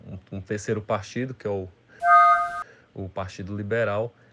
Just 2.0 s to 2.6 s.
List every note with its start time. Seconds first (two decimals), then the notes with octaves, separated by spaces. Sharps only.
2.01 F5
2.03 G6
2.06 F6
2.08 D#6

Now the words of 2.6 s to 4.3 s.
o Partido Liberal,